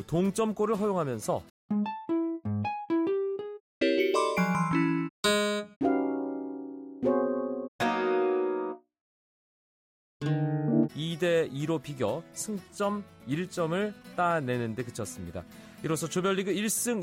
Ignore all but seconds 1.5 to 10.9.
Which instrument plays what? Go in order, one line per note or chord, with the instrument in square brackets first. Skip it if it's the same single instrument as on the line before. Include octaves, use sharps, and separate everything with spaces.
[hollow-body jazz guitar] G#3
A5
E4
G#2
G#5
E4
G4
G#4
[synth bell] C4 E4 G4 A#4 C#5
F#4 G4 C#7
A4 D5 D#5 B5 C6 D6
F3 F#3 G#5 C7 D7
E3 C6
E3 C#4 E4
[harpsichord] G#3
[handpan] C#4 D#4 F#4 G4 B4 F5
B3 C4 F#4 G#4 C5 C#5
[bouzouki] F#3 A#3 B3 D#4
[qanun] D3 D#3
[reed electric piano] A#3 D4 E4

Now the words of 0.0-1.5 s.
동점골을 허용하면서